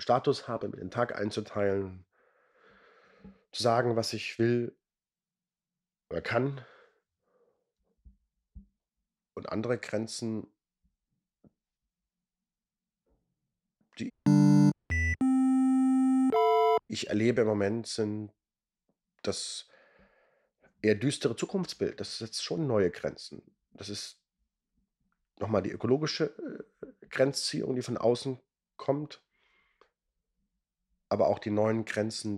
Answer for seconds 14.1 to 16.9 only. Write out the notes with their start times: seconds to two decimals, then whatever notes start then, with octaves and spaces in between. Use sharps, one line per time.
14.26 D3 G3 D4
14.90 E2 B6
15.21 C4
16.32 A4 F5 B5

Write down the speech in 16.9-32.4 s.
ich erlebe im Moment, sind das eher düstere Zukunftsbild. Das setzt schon neue Grenzen. Das ist nochmal die ökologische äh, Grenzziehung, die von außen kommt, aber auch die neuen Grenzen,